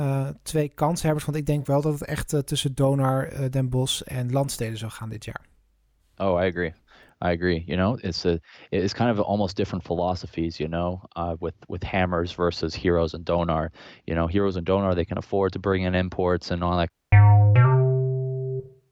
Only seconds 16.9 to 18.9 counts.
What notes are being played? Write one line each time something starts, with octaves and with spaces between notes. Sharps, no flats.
G#2
B2
C3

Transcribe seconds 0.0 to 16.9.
twee kanshebbers. Want ik denk wel dat het echt tussen Donar, Den Bosch en Landstede zou gaan dit jaar. Oh, I agree. I agree. You know, it's a it's kind of almost different philosophies. You know, uh, with with Hammers versus Heroes and Donar. You know, Heroes and Donar they can afford to bring in imports and all that